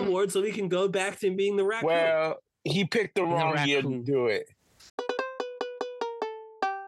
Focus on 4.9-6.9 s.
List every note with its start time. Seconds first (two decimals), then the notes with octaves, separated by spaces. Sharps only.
4.99 B4
5.09 B4
5.19 C5
5.40 B4
5.61 B4
5.81 B4
6.01 A#4
6.22 A4
6.62 G4